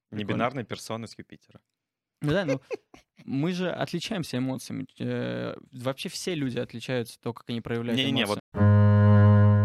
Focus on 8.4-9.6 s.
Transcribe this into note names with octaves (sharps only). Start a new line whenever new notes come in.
G#2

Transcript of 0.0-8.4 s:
Небинарные персоны с Юпитера. Ну да, ну мы же отличаемся эмоциями. Э, Вообще все люди отличаются, то, как они проявляют вот эмоции.